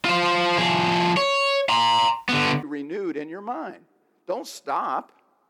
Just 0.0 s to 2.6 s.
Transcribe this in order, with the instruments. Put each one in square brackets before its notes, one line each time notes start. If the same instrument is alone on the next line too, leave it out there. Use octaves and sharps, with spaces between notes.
[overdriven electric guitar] F4 C5
F3 G#4
C#5
A#5 C6
D3 B3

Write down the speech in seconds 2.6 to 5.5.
renewed in your mind. Don't stop.